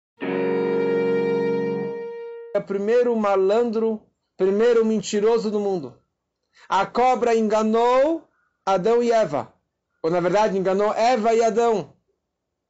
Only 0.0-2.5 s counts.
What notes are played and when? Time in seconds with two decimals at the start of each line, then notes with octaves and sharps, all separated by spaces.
0.22 C#3 F#3 G#3 A#4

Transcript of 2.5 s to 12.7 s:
o primeiro malandro, primeiro mentiroso do mundo. A cobra enganou Adão e Eva. Ou na verdade enganou Eva e Adão.